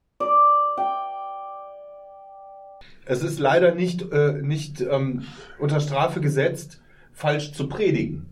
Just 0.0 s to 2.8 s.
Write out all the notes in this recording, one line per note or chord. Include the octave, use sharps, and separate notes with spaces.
D5
G5